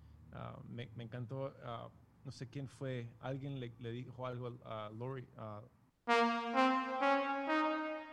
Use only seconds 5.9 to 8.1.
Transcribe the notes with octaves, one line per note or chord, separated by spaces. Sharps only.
A#3
C4
C#4
D#4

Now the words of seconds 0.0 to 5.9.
uh, me, me, encantó. Uh, no sé quién fue, alguien le, le dijo algo a Lowry, uh,